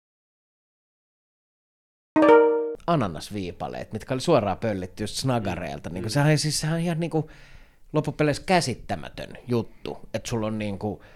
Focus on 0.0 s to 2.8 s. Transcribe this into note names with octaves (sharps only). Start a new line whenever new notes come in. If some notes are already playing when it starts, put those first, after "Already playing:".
D#4
D5
A#4